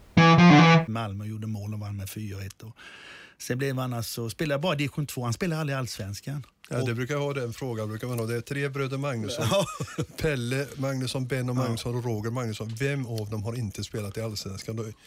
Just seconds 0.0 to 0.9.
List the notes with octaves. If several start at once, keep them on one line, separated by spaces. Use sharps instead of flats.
E3
F3
D3
E3